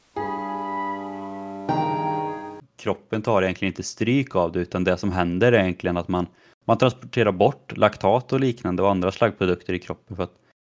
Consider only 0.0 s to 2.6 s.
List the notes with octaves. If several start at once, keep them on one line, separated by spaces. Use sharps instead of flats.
G2 G#4 B5
D#3 G#4 G5 A#5